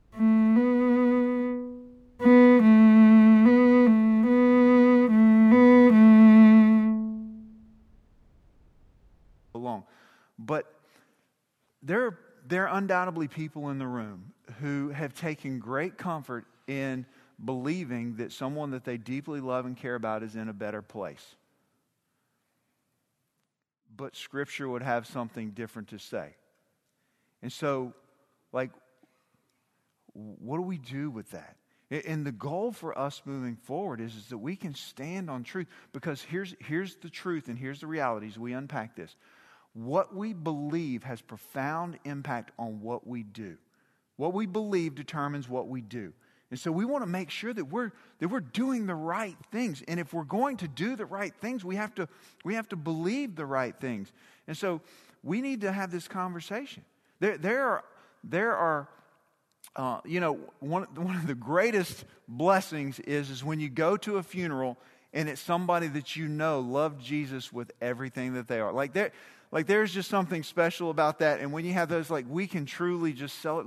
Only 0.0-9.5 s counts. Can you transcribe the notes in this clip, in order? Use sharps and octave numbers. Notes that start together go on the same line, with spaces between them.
A3
B3
B3
A3
B3
A3
B3
A3
B3
A3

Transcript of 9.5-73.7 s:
along. But there, there are undoubtedly people in the room who have taken great comfort in believing that someone that they deeply love and care about is in a better place. But Scripture would have something different to say. And so, like, what do we do with that? And the goal for us moving forward is, is that we can stand on truth because here's, here's the truth and here's the realities. We unpack this. What we believe has profound impact on what we do. What we believe determines what we do. And so we want to make sure that we're, that we're doing the right things. And if we're going to do the right things, we have to, we have to believe the right things. And so we need to have this conversation. There, there are, there are uh, you know, one, one of the greatest blessings is, is when you go to a funeral and it's somebody that you know loved Jesus with everything that they are. Like there, like there's just something special about that. And when you have those, like we can truly just sell it.